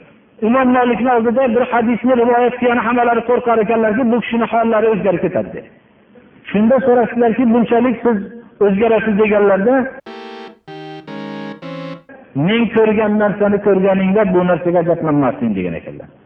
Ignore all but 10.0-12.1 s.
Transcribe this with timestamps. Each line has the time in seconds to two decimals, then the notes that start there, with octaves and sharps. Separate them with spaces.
10.06 A3 A#3 E4 G4
10.68 D#3 G4
11.07 D#3 G#3 C#4 A#4
11.62 E3 C4 C#4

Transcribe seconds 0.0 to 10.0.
imom molikni oldida bir hadisni rivoyat qilgani hammalari qo'rqar ekanlarki bu kishini hollari o'zgarib ketadi deb. Shunda so'rashdilarki bunchalik siz o'zgarasiz deganlarda